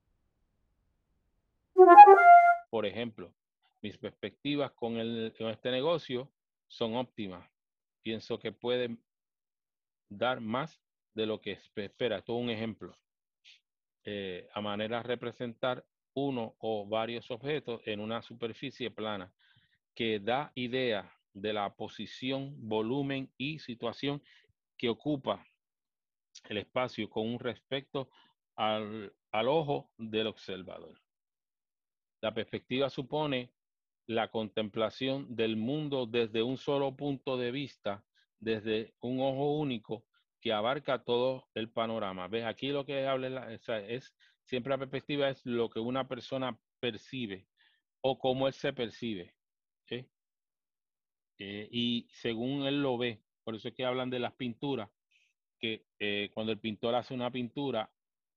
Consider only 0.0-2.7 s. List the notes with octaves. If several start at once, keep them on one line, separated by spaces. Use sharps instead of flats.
F#4
F4
G#5
G4
F5